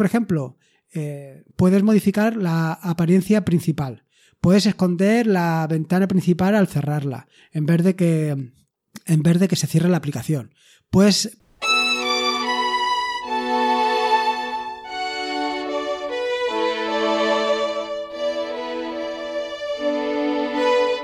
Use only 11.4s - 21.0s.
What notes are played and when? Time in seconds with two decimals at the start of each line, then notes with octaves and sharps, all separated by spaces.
11.63 B3 F#4 A4 E6
12.04 D6
12.45 B5
13.26 B3 F#4 A4 A5
14.88 D4 F#4 A4 F#5
15.70 D5
16.11 B4
16.50 A3 E4 A4
16.91 D5
18.13 B3 E4 A4 D5
18.55 B4
18.95 D5
19.76 B3 D4 A4
20.57 B4